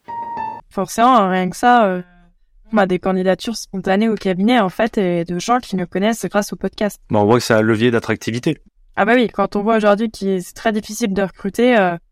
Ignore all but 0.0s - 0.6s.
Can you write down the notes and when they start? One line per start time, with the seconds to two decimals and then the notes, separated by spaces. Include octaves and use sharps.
0.08 A#5
0.22 A#5
0.37 A5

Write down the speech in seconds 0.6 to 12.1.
Forcément, rien que ça, on a des candidatures spontanées au cabinet en fait et de gens qui nous connaissent grâce au podcast. Bah, on voit que c'est un levier d'attractivité. Ah bah oui, quand on voit aujourd'hui qu'il est très difficile de recruter. Euh...